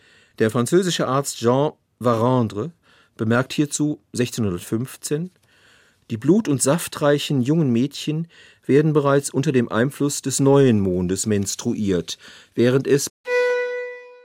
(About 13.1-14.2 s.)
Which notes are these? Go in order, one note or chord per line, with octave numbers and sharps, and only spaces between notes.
B4